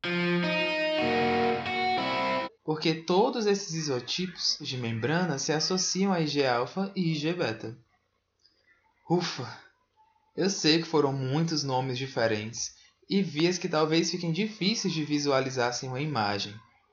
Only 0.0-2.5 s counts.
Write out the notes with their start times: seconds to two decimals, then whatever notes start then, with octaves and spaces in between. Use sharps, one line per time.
0.05 F3
0.44 D#4
0.98 A#3 F#4
1.67 F#4
1.98 C4 E4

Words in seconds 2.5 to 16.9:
porque todos esses isotipos de membrana se associam a Ig-alfa e Ig-beta. Ufa! Eu sei que foram muitos nomes diferentes e vias que talvez fiquem difíceis de visualizar sem uma imagem.